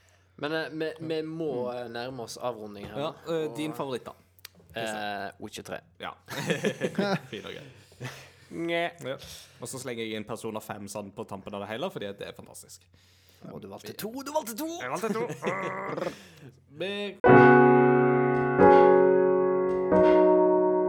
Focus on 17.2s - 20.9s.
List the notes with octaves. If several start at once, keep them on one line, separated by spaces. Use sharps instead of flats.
C#3 B3 F#4 B4
F#3 C#4 G#4 B4
F#3 D#4 B4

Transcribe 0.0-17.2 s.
Men eh, vi, vi må nærme oss avrunding her. Ja, og, din favoritt, da. Uh, Witcher 3. Ja. fin og grei. Ja. Og så slenger jeg inn Persona 5 sånn på tampen av det hele, fordi det er fantastisk. Og du valgte to! Du valgte to! Jeg valgte to. Vi